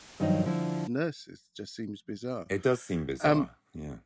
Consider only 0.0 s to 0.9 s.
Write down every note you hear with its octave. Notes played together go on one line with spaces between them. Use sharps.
G2 D#3 F3 F#3 D#4
D3 F3 E4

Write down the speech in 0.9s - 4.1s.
nurses. It just seems bizarre. It does seem bizarre. Um, yeah.